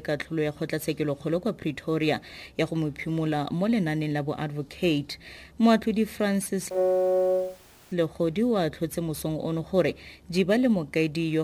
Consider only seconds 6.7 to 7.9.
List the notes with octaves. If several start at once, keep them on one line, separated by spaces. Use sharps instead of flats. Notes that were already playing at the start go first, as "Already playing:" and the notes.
F#3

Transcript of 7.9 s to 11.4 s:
legodi o a tlhotse mosong ono gore jiba le mokaedi yo